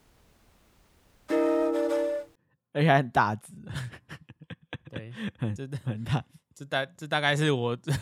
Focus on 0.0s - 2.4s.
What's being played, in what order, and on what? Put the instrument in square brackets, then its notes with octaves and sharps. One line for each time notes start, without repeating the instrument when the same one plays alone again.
[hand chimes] D4 E4 A#4 [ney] D#5
[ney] D5
D5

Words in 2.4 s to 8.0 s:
而且还很大只，对，真的很大，这大这大概是我